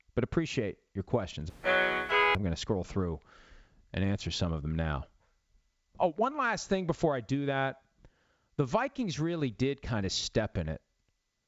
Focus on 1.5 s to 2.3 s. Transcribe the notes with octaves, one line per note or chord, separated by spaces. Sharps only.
E2 B2 F#3
G#3 B3 E4 G#4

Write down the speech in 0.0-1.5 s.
But appreciate your questions.